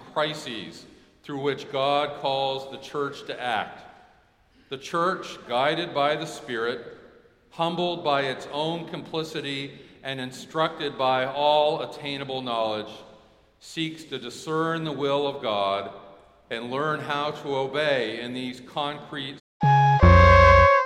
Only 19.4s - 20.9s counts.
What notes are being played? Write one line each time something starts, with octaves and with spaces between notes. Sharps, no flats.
C#3 G#5
B1 F2 C5 C#5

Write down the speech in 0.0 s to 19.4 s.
crises through which God calls the church to act. The church, guided by the Spirit, humbled by its own complicity, and instructed by all attainable knowledge, seeks to discern the will of God and learn how to obey in these concrete